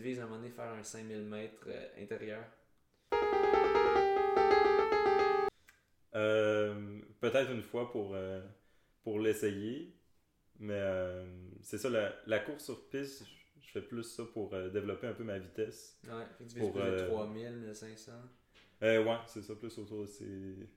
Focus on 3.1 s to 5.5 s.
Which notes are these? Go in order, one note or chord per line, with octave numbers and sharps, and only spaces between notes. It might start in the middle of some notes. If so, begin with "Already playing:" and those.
G#4 A#4
G#4
G4
G#4
G4 A4
G4 A4
G#4 A#4
G#4 A#4
G4
G#4
G4 A4
G#4
G4
A4
G#4
G4
G#4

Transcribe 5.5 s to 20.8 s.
Euh, Peut-être une fois pour, pour l'essayer. Mais c'est ça, la, la course sur piste, je- fais plus ça pour euh, développer un peu ma vitesse. Ouais, fait que tu vises Pour, plus de euh, 3000, 1500, Euh, ouais, c'est ça, plus autour de ces